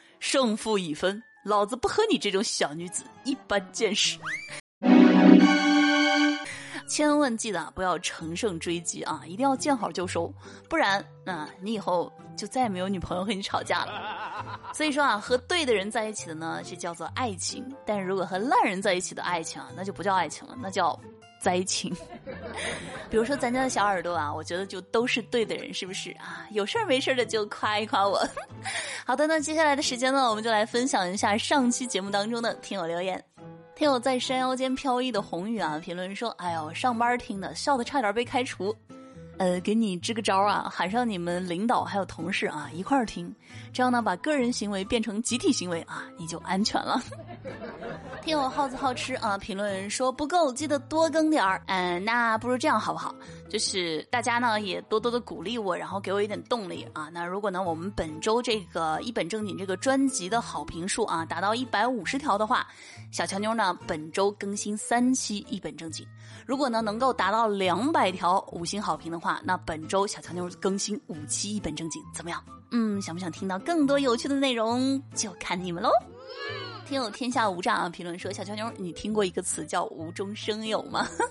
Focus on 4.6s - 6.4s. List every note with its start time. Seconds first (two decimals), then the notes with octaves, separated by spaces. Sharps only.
4.81 F#3 G3 B3 C#4 D#4 F#4
5.37 D4 G5 C#6 F#6 G6 C#7